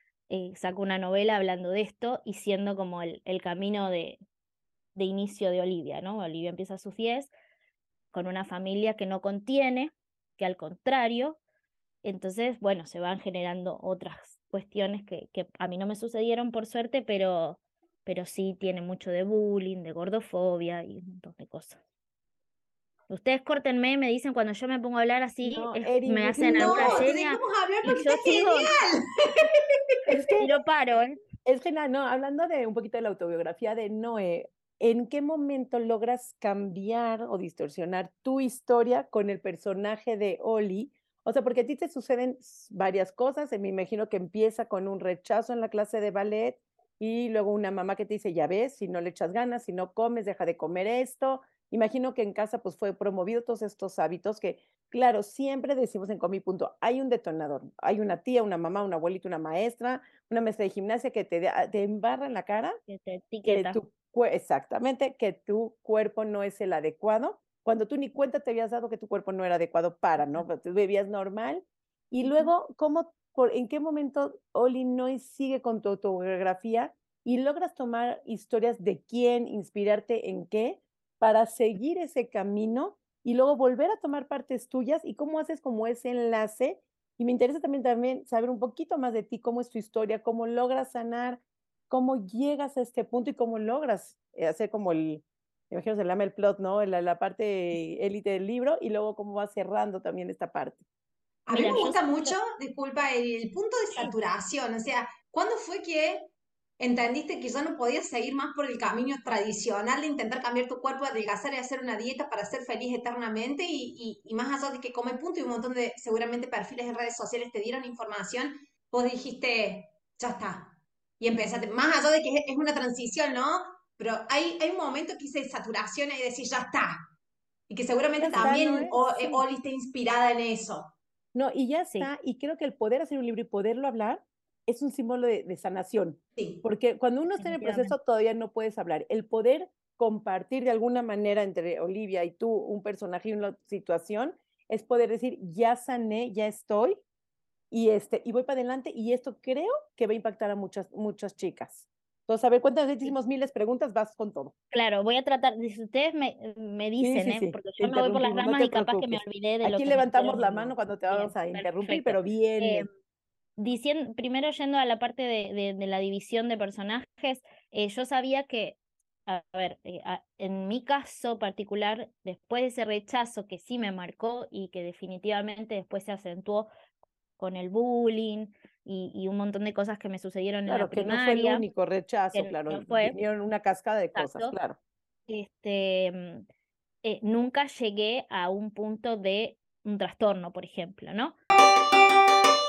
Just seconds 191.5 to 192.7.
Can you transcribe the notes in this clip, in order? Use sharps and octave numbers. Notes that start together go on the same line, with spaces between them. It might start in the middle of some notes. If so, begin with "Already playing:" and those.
Already playing: G4
D5
D5
G4
G4
D5
D5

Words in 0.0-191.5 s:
eh, saco una novela hablando de esto y siendo como el, el camino de, de inicio de Olivia, ¿no? Olivia empieza a sus 10 con una familia que no contiene, que al contrario, entonces, bueno, se van generando otras cuestiones que, que a mí no me sucedieron por suerte, pero, pero sí tiene mucho de bullying, de gordofobia y un montón de cosas. Ustedes córtenme, me dicen cuando yo me pongo a hablar así, me hacen no, alguna seña. hablar porque está genial. Es que, y no paro, ¿eh? Es genial, no, hablando de un poquito de la autobiografía de Noé, ¿en qué momento logras cambiar o distorsionar tu historia con el personaje de Oli? O sea, porque a ti te suceden varias cosas, me imagino que empieza con un rechazo en la clase de ballet y luego una mamá que te dice, ya ves, si no le echas ganas, si no comes, deja de comer esto. Imagino que en casa pues fue promovido todos estos hábitos que, claro, siempre decimos en Comi Punto, hay un detonador, hay una tía, una mamá, una abuelita, una maestra, una maestra de gimnasia que te, te embarra en la cara. Que te etiqueta. exactamente, que tu cuerpo no es el adecuado cuando tú ni cuenta te habías dado que tu cuerpo no era adecuado para, ¿no? Tú bebías normal. Y luego, ¿cómo, por, en qué momento Oli no sigue con tu autobiografía y logras tomar historias de quién, inspirarte en qué, para seguir ese camino y luego volver a tomar partes tuyas y cómo haces como ese enlace? Y me interesa también, también saber un poquito más de ti, cómo es tu historia, cómo logras sanar, cómo llegas a este punto y cómo logras eh, hacer como el, imagino se llama el plot, ¿no? La, la parte élite del libro y luego cómo va cerrando también esta parte. A mí me gusta mucho, disculpa, el, punto de saturación. O sea, ¿cuándo fue que entendiste que ya no podías seguir más por el camino tradicional de intentar cambiar tu cuerpo, adelgazar y hacer una dieta para ser feliz eternamente? Y, y, más allá de que come punto y un montón de seguramente perfiles en redes sociales te dieron información, vos dijiste, ya está. Y empezaste, más allá de que es una transición, ¿no? Pero hay, hay un momento que hice saturación y decir, ya está. Y que seguramente también Oli está inspirada en eso. No, y ya está. Y creo que el poder hacer un libro y poderlo hablar es un símbolo de, sanación. Sí. Porque cuando uno está en el proceso todavía no puedes hablar. El poder compartir de alguna manera entre Olivia y tú un personaje y una situación es poder decir, ya sané, ya estoy y, este, y voy para adelante y esto creo que va a impactar a muchas, muchas chicas. Entonces, a ver, cuéntanos, hicimos miles de preguntas, vas con todo. Claro, voy a tratar, si ustedes me, me dicen, ¿eh? porque yo me voy por las ramas y capaz que me olvidé de Aquí lo que levantamos la mano cuando te vamos a interrumpir, pero bien. Eh, diciendo, primero yendo a la parte de, de, la división de personajes, eh, yo sabía que, a ver, eh, en mi caso particular, después de ese rechazo que sí me marcó y que definitivamente después se acentuó con el bullying y, un montón de cosas que me sucedieron en la que primaria. no fue el único rechazo, claro, fue. una cascada de cosas, claro. Este, mm, eh, nunca llegué a un punto de un trastorno, por ejemplo, ¿no?